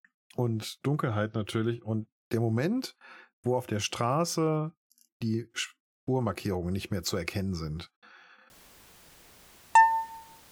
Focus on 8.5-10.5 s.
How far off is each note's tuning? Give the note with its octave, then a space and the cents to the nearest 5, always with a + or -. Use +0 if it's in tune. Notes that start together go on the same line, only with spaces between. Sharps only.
A5 +40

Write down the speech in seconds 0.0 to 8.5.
und Dunkelheit natürlich. Und der Moment, wo auf der Straße die Spurmarkierungen nicht mehr zu erkennen sind.